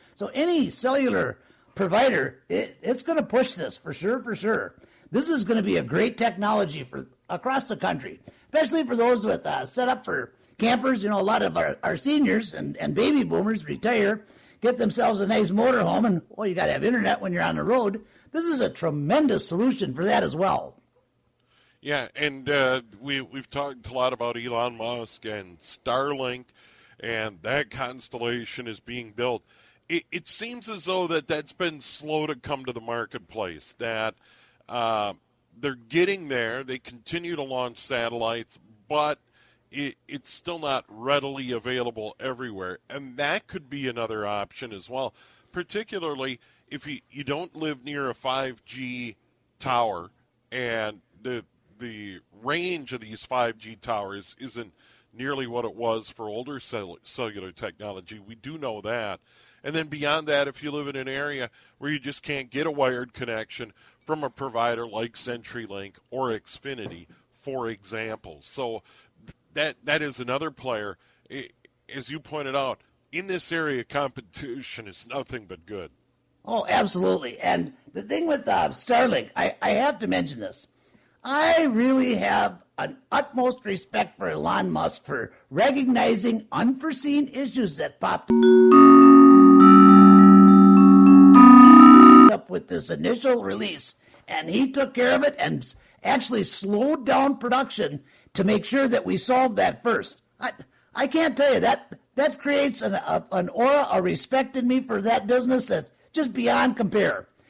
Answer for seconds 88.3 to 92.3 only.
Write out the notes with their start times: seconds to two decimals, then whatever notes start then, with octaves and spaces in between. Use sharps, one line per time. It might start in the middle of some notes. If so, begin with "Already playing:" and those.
Already playing: A#3 F#4
88.43 F#4
88.72 C#4 D#6
89.02 C#4
89.31 G3
89.60 G3 E6
89.89 G3
90.19 G3
90.48 G3
90.77 C#4
91.06 C#4
91.34 B3 D#6
91.58 D#6
91.65 D#4
91.79 E6
91.94 F#4
92.00 D#6